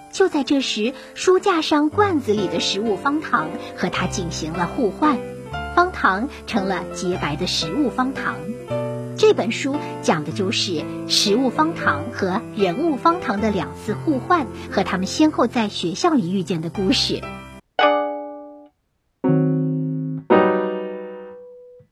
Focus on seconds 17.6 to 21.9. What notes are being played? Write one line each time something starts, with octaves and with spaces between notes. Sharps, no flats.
D4 G#4 F#5
D#3 F#3 C4
F#3 G3 D#4 B4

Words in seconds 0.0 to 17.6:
就在这时，书架上罐子里的食物方糖和他进行了互换，方糖成了洁白的食物方糖。这本书讲的就是食物方糖和人物方糖的两次互换和他们先后在学校里遇见的故事。